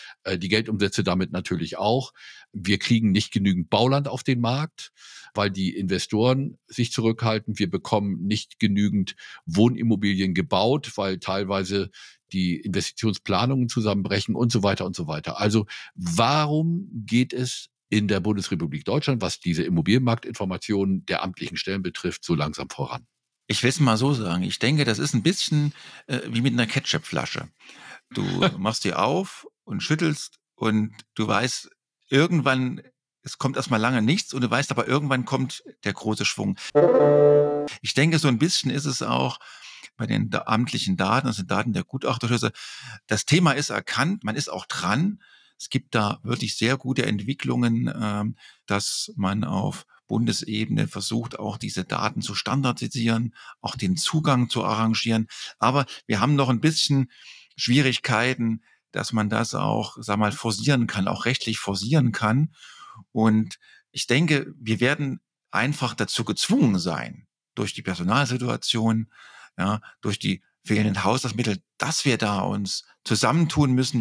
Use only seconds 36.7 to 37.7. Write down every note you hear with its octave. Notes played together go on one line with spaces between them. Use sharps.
D3
F3
B3
C4
D3